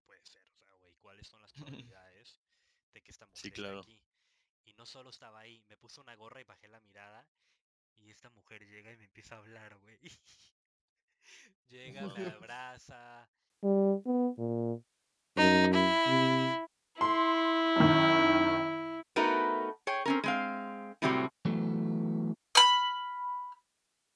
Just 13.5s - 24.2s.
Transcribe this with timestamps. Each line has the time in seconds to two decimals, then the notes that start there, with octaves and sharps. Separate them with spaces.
13.64 G3
14.06 B3
14.38 A#2
15.38 F#2 D#4
15.74 E4
16.07 C3
17.01 E4 C6
17.76 F#2 D#3
19.16 A3 B3 D#4 F#4 A#4 B4
19.87 G#4 C#5 G5
20.06 C4 C#4 A#4
20.24 G#3 C4 F5
21.02 A2 C3 F#3 G3 C4 F#4
21.45 E3 F#3 A3 B3
22.55 B5 F6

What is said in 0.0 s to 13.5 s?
puede ser, o sea, güey, ¿cuáles son las probabilidades de que esta mujer Sí, claro. aquí? Y no solo estaba ahí, me puse una gorra y bajé la mirada y esta mujer llega y me empieza a hablar, güey. Llega, me abraza